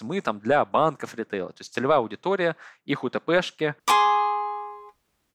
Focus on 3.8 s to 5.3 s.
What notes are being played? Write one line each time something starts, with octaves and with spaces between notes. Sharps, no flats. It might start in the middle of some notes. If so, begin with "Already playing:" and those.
G#4 G#5 C6 D6